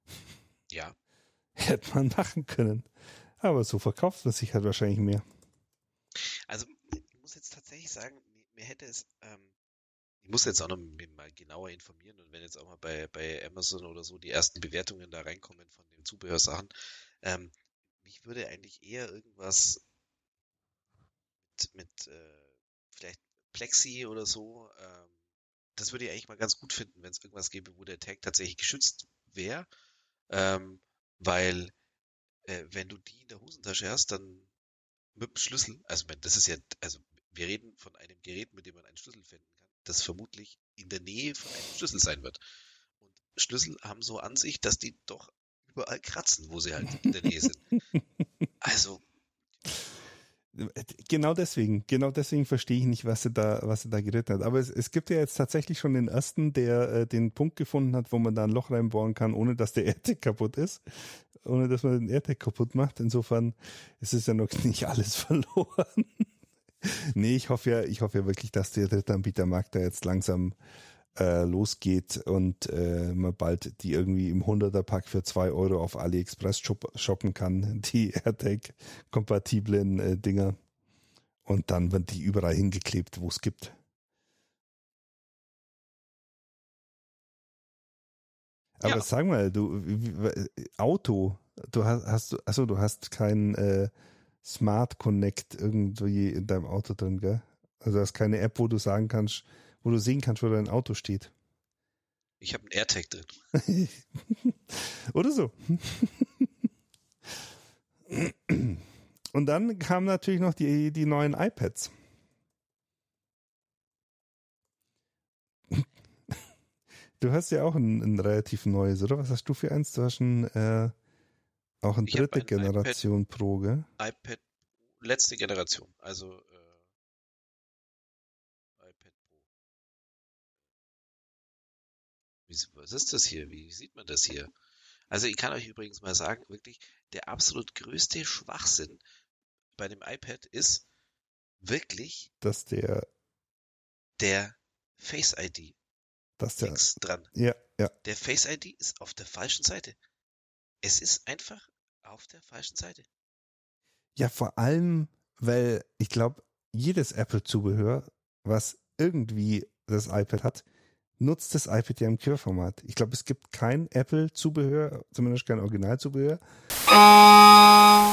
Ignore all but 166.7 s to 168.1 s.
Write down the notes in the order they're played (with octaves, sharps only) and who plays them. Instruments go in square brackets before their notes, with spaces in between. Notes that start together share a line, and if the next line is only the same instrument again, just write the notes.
[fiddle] G#3 D#6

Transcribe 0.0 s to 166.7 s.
Ja. Hätte man machen können. Aber so verkauft man sich halt wahrscheinlich mehr. Also, ich muss jetzt tatsächlich sagen, mir, hätte es, ähm, ich muss jetzt auch noch mal genauer informieren und wenn jetzt auch mal bei, bei Amazon oder so die ersten Bewertungen da reinkommen von den Zubehörsachen, ähm, mich würde eigentlich eher irgendwas mit, mit äh, vielleicht Plexi oder so ähm, das würde ich eigentlich mal ganz gut finden, wenn es irgendwas gäbe, wo der Tag tatsächlich geschützt wäre. Ähm, weil äh, wenn du die in der Hosentasche hast, dann mit dem Schlüssel, also das ist ja, also wir reden von einem Gerät, mit dem man einen Schlüssel finden kann, das vermutlich in der Nähe von einem Schlüssel sein wird. Und Schlüssel haben so an sich, dass die doch überall kratzen, wo sie halt in der Nähe sind. Also Genau deswegen, genau deswegen verstehe ich nicht, was er da, was er da geritten hat. Aber es, es gibt ja jetzt tatsächlich schon den ersten, der äh, den Punkt gefunden hat, wo man da ein Loch reinbohren kann, ohne dass der AirTag kaputt ist, ohne dass man den AirTag kaputt macht. Insofern ist es ja noch nicht alles verloren. nee, ich hoffe ja, ich hoffe ja wirklich, dass der Drittanbietermarkt da jetzt langsam äh, losgeht und äh, man bald die irgendwie im 100er Pack für zwei Euro auf AliExpress shoppen kann, die AirTag-kompatiblen äh, Dinger. Und dann werden die überall hingeklebt, wo es gibt. Aber ja. sag mal, du Auto, du hast, hast also du hast kein äh, Smart Connect irgendwie in deinem Auto drin, gell? Also du hast keine App, wo du sagen kannst, wo du sehen kannst, wo dein Auto steht. Ich habe einen AirTag drin. Oder so. Und dann kamen natürlich noch die, die neuen iPads. Du hast ja auch ein, ein relativ neues, oder? Was hast du für eins? Du hast ein, äh, auch ein dritte Generation iPad, Pro, gell? iPad letzte Generation, also äh, was ist das hier? Wie sieht man das hier? Also ich kann euch übrigens mal sagen, wirklich, der absolut größte Schwachsinn bei dem iPad ist wirklich, dass der der Face ID dass der links dran. Ja, ja. Der Face ID ist auf der falschen Seite. Es ist einfach auf der falschen Seite. Ja, vor allem, weil ich glaube, jedes Apple-Zubehör, was irgendwie das iPad hat, nutzt das iPad ja im Querformat. Ich glaube, es gibt kein Apple-Zubehör, zumindest kein Originalzubehör,